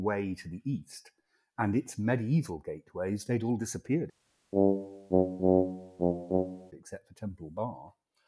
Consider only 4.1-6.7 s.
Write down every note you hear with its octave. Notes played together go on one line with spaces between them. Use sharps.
G2
F#2
F#2
F2
F#2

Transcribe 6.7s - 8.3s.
except for Temple Bar.